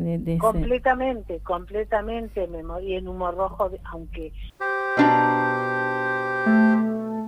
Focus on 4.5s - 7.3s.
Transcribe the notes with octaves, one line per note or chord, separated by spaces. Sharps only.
G4 C5
B2 D4 A#5
A3